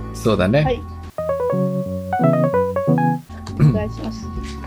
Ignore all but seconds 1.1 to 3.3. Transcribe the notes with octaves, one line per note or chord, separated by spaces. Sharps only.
E2 D#5
C#5
B4
C#3 F#3 C#5
F#2
F#5
C#3 E3 B3 E5
D#5
C#5
F#2 B4
C#5
C#3 E3 B3
G#5